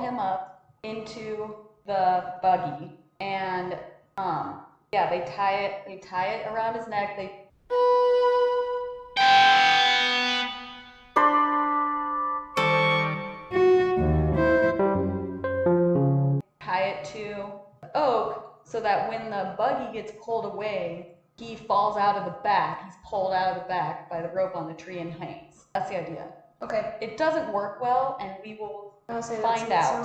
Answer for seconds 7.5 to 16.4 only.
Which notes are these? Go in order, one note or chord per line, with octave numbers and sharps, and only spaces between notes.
B4 B5
B3 G5
D4 C5 D5 B5
D#3 G3 A4 C5 D5 C#6
F#4
D#2
E4 C5
G3
F#2
C5
F3
C#3